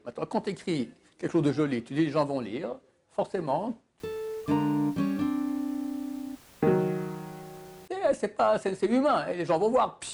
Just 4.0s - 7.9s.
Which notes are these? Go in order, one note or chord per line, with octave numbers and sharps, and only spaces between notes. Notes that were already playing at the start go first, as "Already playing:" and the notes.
A4
D3 G#3 D4 A#4 F5 A#5
G3 C#4 C#5
C4 D4
D#3 F#3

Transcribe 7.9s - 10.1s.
c'est, pas, c'est, humain. Et les gens vont voir,